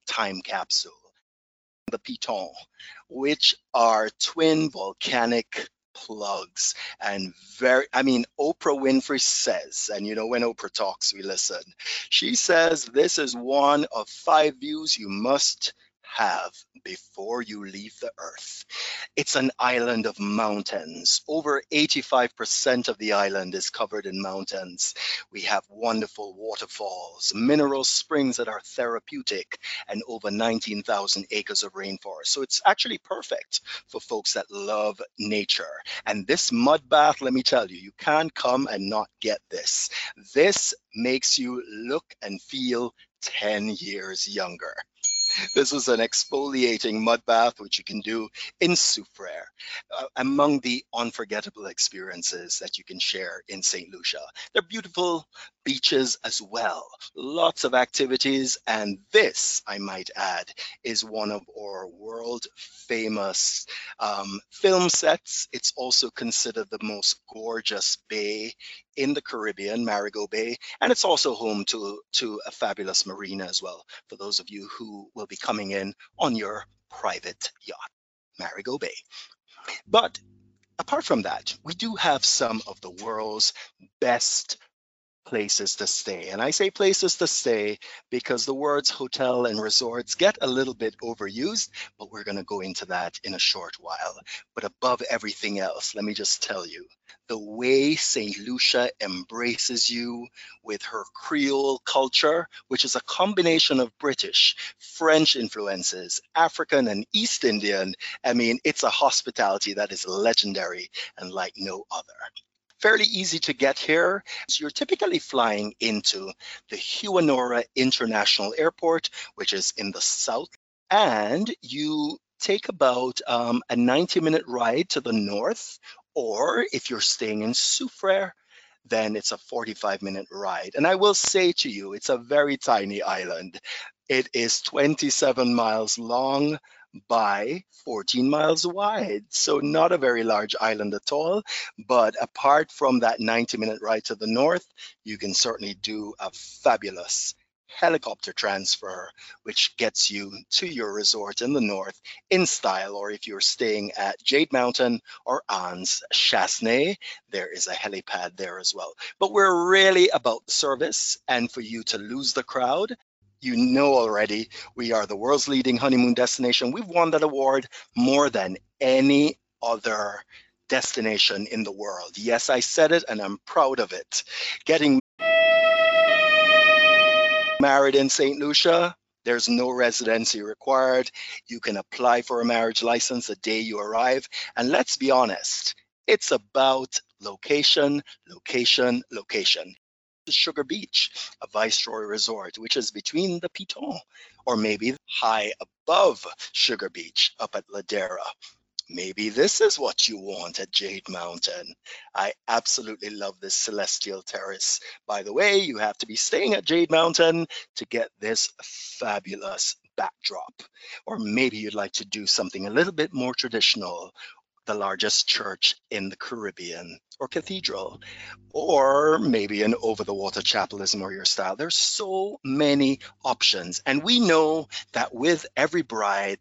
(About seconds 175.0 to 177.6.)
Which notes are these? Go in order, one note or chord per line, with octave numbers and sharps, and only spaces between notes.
E5
D#5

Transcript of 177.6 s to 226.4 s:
married in St. Lucia, there's no residency required. You can apply for a marriage license the day you arrive. And let's be honest, it's about location, location, location. Sugar Beach, a Viceroy resort, which is between the Piton or maybe high above Sugar Beach up at Ladera. Maybe this is what you want at Jade Mountain. I absolutely love this celestial terrace. By the way, you have to be staying at Jade Mountain to get this fabulous backdrop. Or maybe you'd like to do something a little bit more traditional the largest church in the Caribbean or cathedral, or maybe an over the water chapel is more your style. There's so many options. And we know that with every bride,